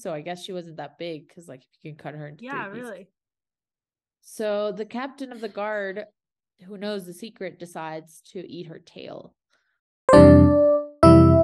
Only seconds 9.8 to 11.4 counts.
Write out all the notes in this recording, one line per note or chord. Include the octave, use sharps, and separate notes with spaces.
C5
F2 C3 E3 G3 D4 D5
F2 C3 E3 G3 E4 E5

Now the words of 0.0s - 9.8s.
So I guess she wasn't that big because like you can cut her into Yeah, three pieces. really. So the captain of the guard, who knows the secret, decides to eat her tail.